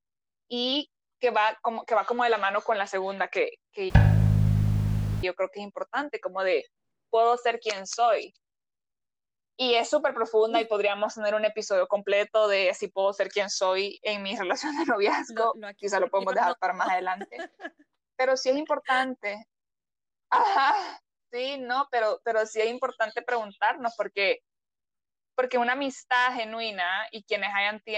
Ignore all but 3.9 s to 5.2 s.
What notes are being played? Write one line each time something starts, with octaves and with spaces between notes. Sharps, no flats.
G#1